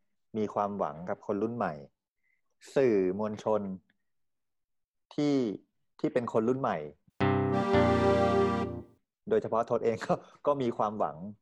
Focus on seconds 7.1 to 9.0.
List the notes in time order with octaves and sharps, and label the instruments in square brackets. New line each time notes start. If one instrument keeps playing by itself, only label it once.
[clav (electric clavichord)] G2 C3
[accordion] G3 A#3 G4
[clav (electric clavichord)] F2 A#2 D4